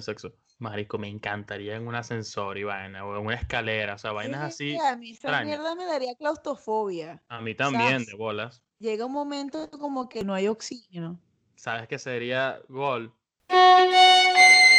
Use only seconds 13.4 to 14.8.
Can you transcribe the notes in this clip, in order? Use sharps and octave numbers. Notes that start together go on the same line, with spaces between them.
F#4
F#5
C7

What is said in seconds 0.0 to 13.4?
sexo? Marico, me encantaría en un ascensor y vaina, o en una escalera, o sea, vainas Es así. que a mí esa mierda me daría claustrofobia. A mí también, ¿Sabes? de bolas. Llega un momento como que no hay oxígeno. ¿Sabes qué sería gol?